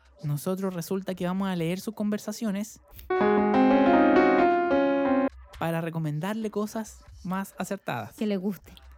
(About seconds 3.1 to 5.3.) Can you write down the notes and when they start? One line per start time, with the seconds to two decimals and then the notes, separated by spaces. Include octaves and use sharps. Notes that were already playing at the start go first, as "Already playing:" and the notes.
Already playing: F#4
3.21 G#3
3.37 G#3
3.54 C4
3.70 C#4
3.86 F4
3.93 D#4
4.16 F#4
4.38 F4
4.71 C#4
5.05 C4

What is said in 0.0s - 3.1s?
nosotros resulta que vamos a leer sus conversaciones